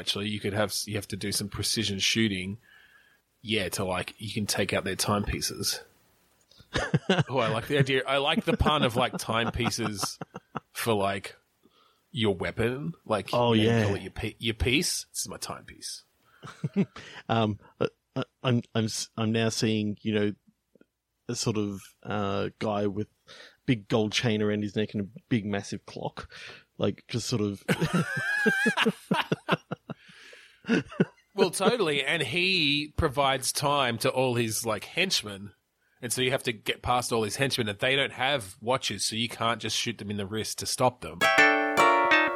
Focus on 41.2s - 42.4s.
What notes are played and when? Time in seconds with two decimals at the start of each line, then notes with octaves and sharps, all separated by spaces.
41.21 C#5 E5 G5
41.38 D4 A4 G5
41.77 F4 A#4 C#5 D5 E5
42.11 D#4 A5